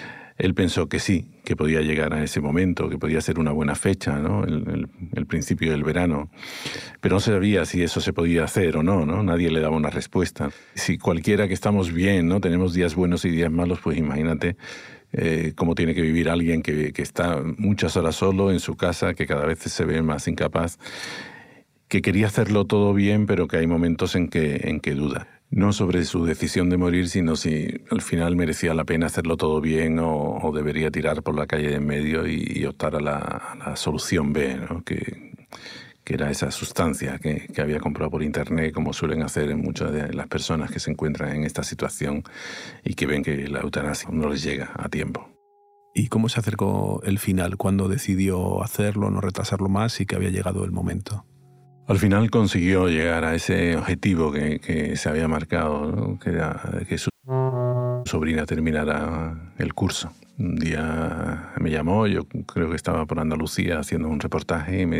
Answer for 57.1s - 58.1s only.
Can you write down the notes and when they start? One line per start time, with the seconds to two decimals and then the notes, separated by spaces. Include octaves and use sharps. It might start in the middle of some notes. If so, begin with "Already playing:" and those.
57.26 C3
57.50 B2
57.74 B2